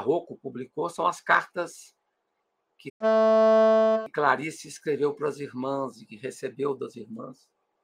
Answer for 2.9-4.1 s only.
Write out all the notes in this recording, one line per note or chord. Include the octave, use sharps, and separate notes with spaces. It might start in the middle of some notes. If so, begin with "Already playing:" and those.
A3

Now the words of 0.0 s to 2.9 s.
Rocco publicou, são as cartas que